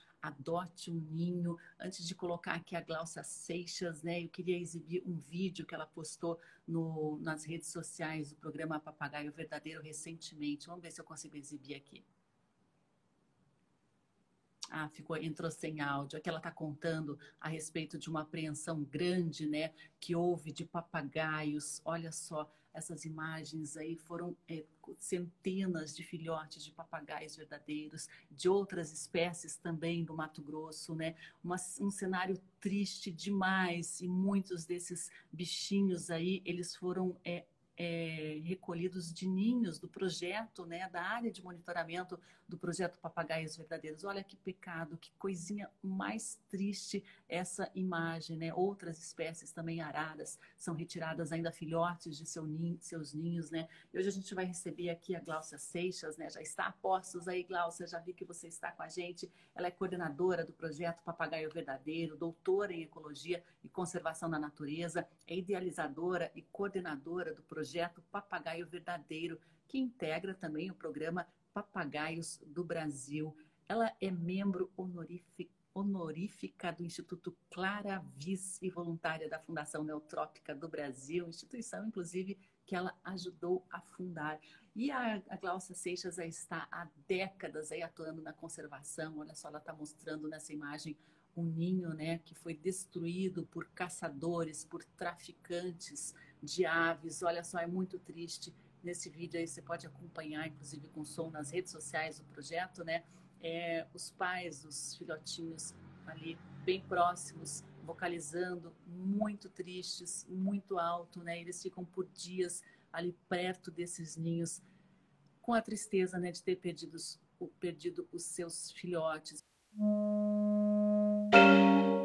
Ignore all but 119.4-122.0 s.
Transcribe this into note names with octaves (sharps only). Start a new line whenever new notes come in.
G#3
G3 C#4 A#4 C#5 F5 F6 E7